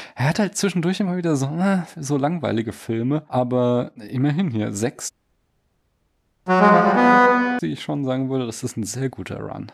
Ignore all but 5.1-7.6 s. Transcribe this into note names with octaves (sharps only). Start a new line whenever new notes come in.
F#3
G#3
F3
G3
B3